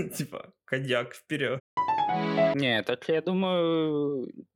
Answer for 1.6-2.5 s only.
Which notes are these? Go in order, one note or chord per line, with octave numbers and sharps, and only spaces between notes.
B5
A5
G#5
E3 G#3 C#4 E4 F#5
E5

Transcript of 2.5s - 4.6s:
Не, так я думаю,